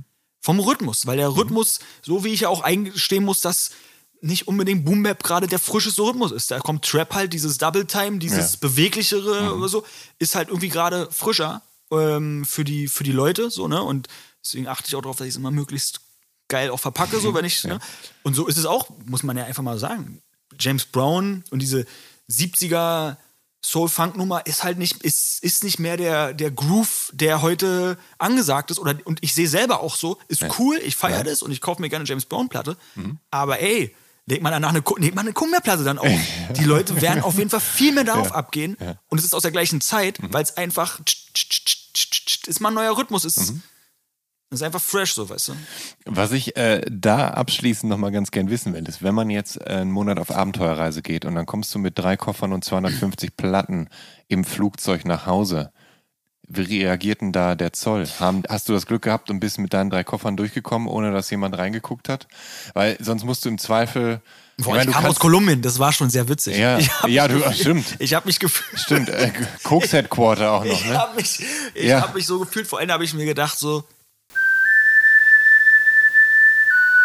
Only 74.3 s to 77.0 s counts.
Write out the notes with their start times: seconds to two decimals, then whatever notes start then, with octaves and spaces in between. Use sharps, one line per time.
74.36 G6
74.65 A6
76.12 A6
76.70 F#6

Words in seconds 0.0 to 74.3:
vom Rhythmus, weil der Rhythmus, so wie ich ja auch eingestehen muss, dass nicht unbedingt Boom Bap gerade der frischeste Rhythmus ist. Da kommt Trap halt, dieses Double Time, dieses Ja. beweglichere oder so, ist halt irgendwie gerade frischer ähm, für, die, für die Leute, so, ne? Und deswegen achte ich auch darauf, dass ich es immer möglichst geil auch verpacke, so, wenn ich, ne? Und so ist es auch, muss man ja einfach mal sagen. James Brown und diese 70er Soul-Funk-Nummer ist halt nicht, ist, ist nicht mehr der, der Groove, der heute angesagt ist. Oder, und ich sehe selber auch so, ist cool, ich feiere das und ich kaufe mir gerne eine James Brown-Platte. Aber ey, legt man danach eine, legt man eine Kumbia-Platte dann auf. Die Leute werden auf jeden Fall viel mehr darauf abgehen. Und es ist aus der gleichen Zeit, weil es einfach tsch, tsch, tsch, ist mal ein neuer Rhythmus. Ist, ist einfach fresh, so, weißt du. Was ich äh, da abschließend nochmal ganz gern wissen will, ist, wenn man jetzt äh, einen Monat auf Abenteuerreise geht und dann kommst du mit drei Koffern und 250 Platten im Flugzeug nach Hause, wie reagiert denn da der Zoll? Haben, hast du das Glück gehabt und bist mit deinen drei Koffern durchgekommen, ohne dass jemand reingeguckt hat? Weil sonst musst du im Zweifel. Boah, meine, ich kam aus Kolumbien, das war schon sehr witzig. Ja, ich ja, mich, du- stimmt. Ich habe mich gefühlt. Stimmt, äh, Koks Headquarter auch noch, Ich ne? habe mich, ich Ja. hab mich so gefühlt, vor allem habe ich mir gedacht, so,